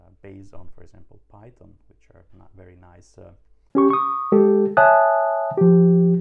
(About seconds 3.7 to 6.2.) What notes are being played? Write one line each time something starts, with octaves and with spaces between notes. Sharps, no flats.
C#4 G4 C#6
C#6 D#6
G#3 G4 A4
C#5 E5 G#5 A5 D#6 F#6
F3 G4